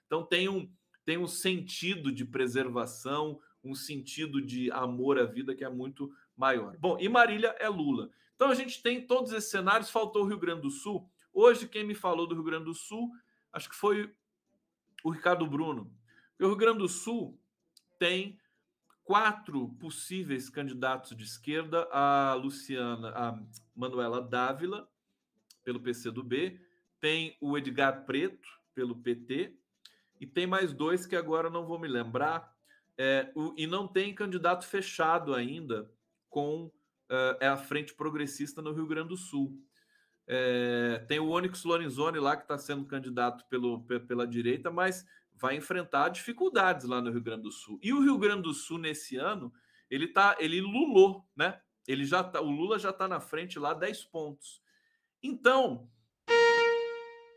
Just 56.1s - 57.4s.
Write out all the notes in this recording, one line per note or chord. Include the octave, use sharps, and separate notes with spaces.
A#4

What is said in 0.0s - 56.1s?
Então tem um tem um sentido de preservação, um sentido de amor à vida que é muito maior. Bom, e Marília é Lula. Então a gente tem todos esses cenários, faltou o Rio Grande do Sul. Hoje, quem me falou do Rio Grande do Sul, acho que foi o Ricardo Bruno. O Rio Grande do Sul tem quatro possíveis candidatos de esquerda: a Luciana, a Manuela Dávila, pelo PCdoB, tem o Edgar Preto, pelo PT, e tem mais dois que agora não vou me lembrar, é, o, e não tem candidato fechado ainda com uh, é a Frente Progressista no Rio Grande do Sul. É, tem o Onyx Lorenzoni lá que está sendo candidato pelo, pela direita, mas vai enfrentar dificuldades lá no Rio Grande do Sul. E o Rio Grande do Sul nesse ano ele tá, ele lulou, né? Ele já tá, o Lula já está na frente lá 10 pontos. Então,